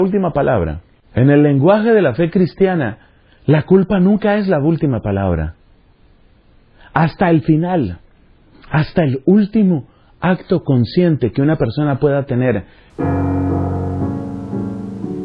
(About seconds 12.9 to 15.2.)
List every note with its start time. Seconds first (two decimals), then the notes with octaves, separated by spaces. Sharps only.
12.98 F#1 F#2 C#3 E3
13.49 F#1 F#2 C#3 E3
14.00 A2 G3 C#4
14.51 A2 G3 C#4
15.02 D3 F#3